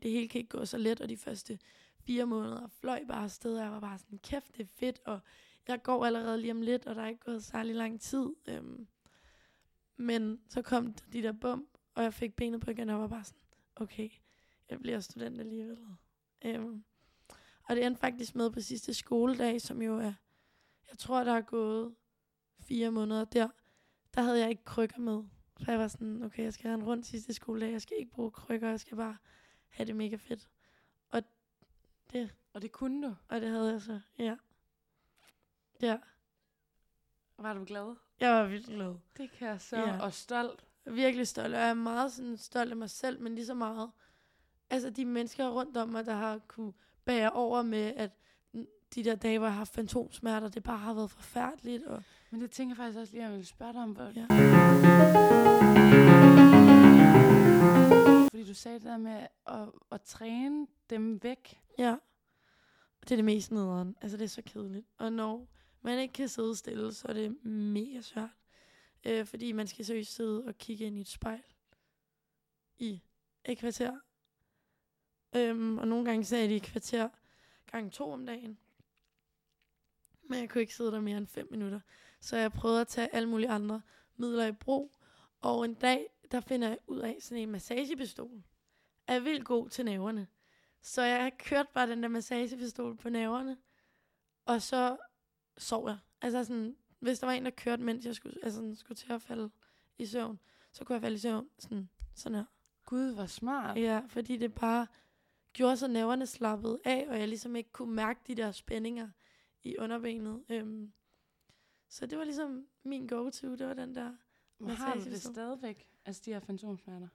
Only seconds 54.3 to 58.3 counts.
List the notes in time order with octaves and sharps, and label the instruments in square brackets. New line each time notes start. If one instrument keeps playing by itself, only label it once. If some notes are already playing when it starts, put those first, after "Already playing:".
Already playing: [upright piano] C#2
C#3
F3
C#3
F3
D#4
G#4
A#3
G#4
C#2
C#2
C#3
F3
C#4
C#4
G#2
C#4
C#2
D#3
C3
C#2
F4
F3
C4
A#4
C#4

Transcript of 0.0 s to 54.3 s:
Det hele kan ikke gå så let, og de første fire måneder fløj bare afsted, og jeg var bare sådan, kæft, det er fedt, og jeg går allerede lige om lidt, og der er ikke gået særlig lang tid. Øhm, men så kom de der bump, og jeg fik benet på igen, og jeg var bare sådan, okay, jeg bliver student alligevel. Øhm, og det endte faktisk med på sidste skoledag, som jo er, jeg tror, der er gået fire måneder der, der havde jeg ikke krykker med. Så jeg var sådan, okay, jeg skal have en rundt sidste skoledag, jeg skal ikke bruge krykker, jeg skal bare have det mega fedt. Og det... Og det kunne du? Og det havde jeg så, ja. Ja. Var du glad? Jeg var virkelig glad. Det kan jeg så. Ja. Og stolt. Virkelig stolt, og jeg er meget sådan stolt af mig selv, men lige så meget, altså de mennesker rundt om mig, der har kunne bære over med, at de der dage, hvor jeg har haft fantomsmerter, det bare har været forfærdeligt. Og... Men det tænker jeg faktisk også lige, at jeg vil spørge dig om, hvor, ja.